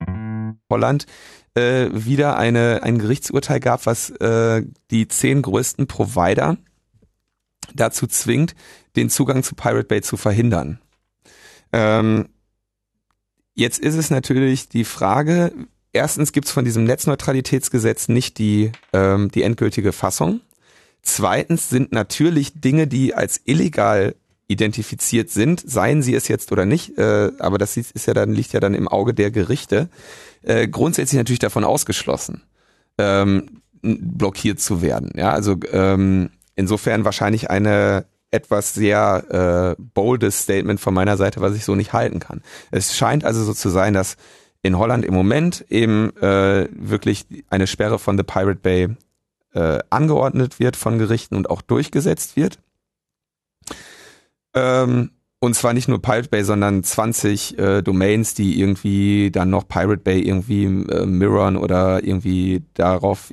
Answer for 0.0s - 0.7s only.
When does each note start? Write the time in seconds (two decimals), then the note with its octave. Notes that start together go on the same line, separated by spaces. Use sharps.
0.01 E2
0.07 F#2
0.14 A2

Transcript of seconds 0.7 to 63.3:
Holland äh, wieder eine, ein Gerichtsurteil gab, was äh, die zehn größten Provider dazu zwingt, den Zugang zu Pirate Bay zu verhindern. Ähm, jetzt ist es natürlich die Frage, erstens gibt es von diesem Netzneutralitätsgesetz nicht die, ähm, die endgültige Fassung. Zweitens sind natürlich Dinge, die als illegal identifiziert sind, seien sie es jetzt oder nicht, äh, aber das ist ja dann, liegt ja dann im Auge der Gerichte, äh, grundsätzlich natürlich davon ausgeschlossen, ähm, blockiert zu werden. Ja, also ähm, insofern wahrscheinlich eine etwas sehr äh, boldes Statement von meiner Seite, was ich so nicht halten kann. Es scheint also so zu sein, dass in Holland im Moment eben äh, wirklich eine Sperre von The Pirate Bay äh, angeordnet wird von Gerichten und auch durchgesetzt wird. Ähm, und zwar nicht nur Pirate Bay, sondern 20 äh, Domains, die irgendwie dann noch Pirate Bay irgendwie äh, mirrorn oder irgendwie darauf